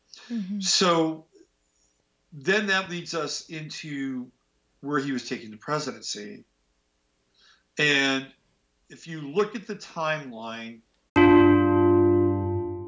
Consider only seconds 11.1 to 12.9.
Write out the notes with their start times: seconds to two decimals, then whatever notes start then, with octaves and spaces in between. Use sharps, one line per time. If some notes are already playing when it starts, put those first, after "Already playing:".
11.16 G2 D4 F4